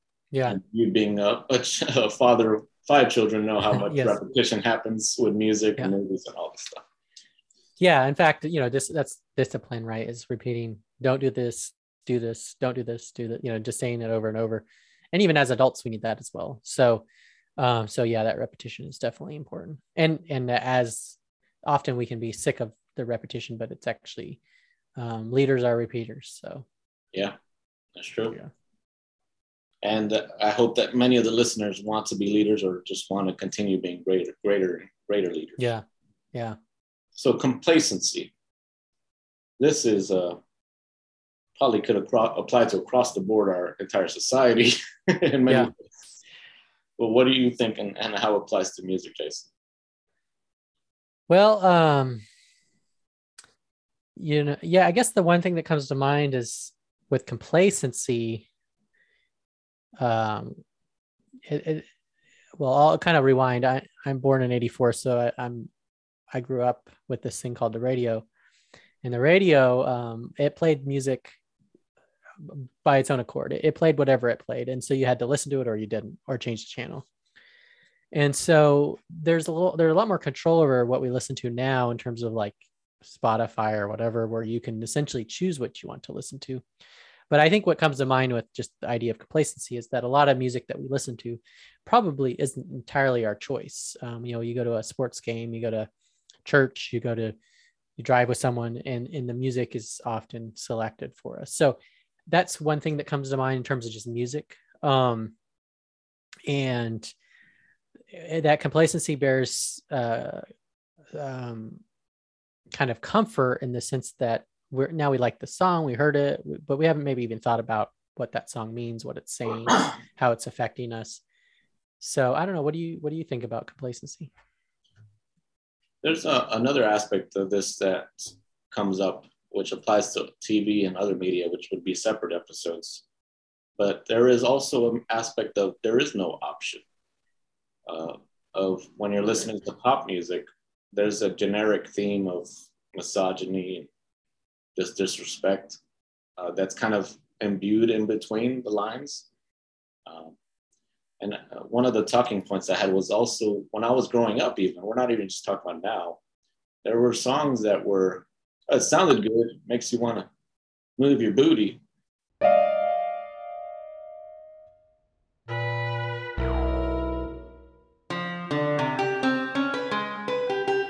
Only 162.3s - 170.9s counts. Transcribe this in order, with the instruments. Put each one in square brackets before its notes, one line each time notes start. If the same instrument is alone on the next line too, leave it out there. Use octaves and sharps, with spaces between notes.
[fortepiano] D5 D#5 F5
[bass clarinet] A#2 [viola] B4
[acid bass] B1 [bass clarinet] E4 [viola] A#4
[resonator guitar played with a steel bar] F3
D3
C3
G4
C4
C#4
B4
G#3
B4
G4
G4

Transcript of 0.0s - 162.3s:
Yeah. And you being a, a, ch- a father of five children know how much Yes. repetition happens with music and movies and all this stuff. Yeah. In fact, you know, this that's discipline, right? Is repeating, don't do this, do this, don't do this, do that, you know, just saying it over and over. And even as adults, we need that as well. So um, so yeah, that repetition is definitely important. And and as often we can be sick of the repetition, but it's actually um, leaders are repeaters. So Yeah, that's true. Yeah. And uh, I hope that many of the listeners want to be leaders or just want to continue being greater, greater, greater leaders. yeah, yeah, So complacency. This is uh, probably could acro- apply to across the board our entire society in many Yeah. ways. But what do you think and, and how it applies to music, Jason? Well, um, you know, yeah, I guess the one thing that comes to mind is with complacency. Um, it, it well, I'll kind of rewind. I, I'm born in '84, so I, I'm I grew up with this thing called the radio, and the radio um, it played music by its own accord. It, it played whatever it played, and so you had to listen to it or you didn't, or change the channel. And so there's a little there's a lot more control over what we listen to now in terms of like Spotify or whatever, where you can essentially choose what you want to listen to. But I think what comes to mind with just the idea of complacency is that a lot of music that we listen to probably isn't entirely our choice. Um, you know, you go to a sports game, you go to church, you go to you drive with someone, and and the music is often selected for us. So that's one thing that comes to mind in terms of just music. Um, and that complacency bears uh, um, kind of comfort in the sense that we're now we like the song, we heard it, but we haven't maybe even thought about what that song means, what it's saying, how it's affecting us. So I don't know. What do you what do you think about complacency? There's a, another aspect of this that comes up, which applies to TV and other media, which would be separate episodes. But there is also an aspect of there is no option. Uh, of when you're listening to pop music, there's a generic theme of misogyny and just disrespect uh, that's kind of imbued in between the lines. Um, and uh, one of the talking points I had was also when I was growing up, even we're not even just talking about now, there were songs that were, it sounded good, makes you want to move your booty.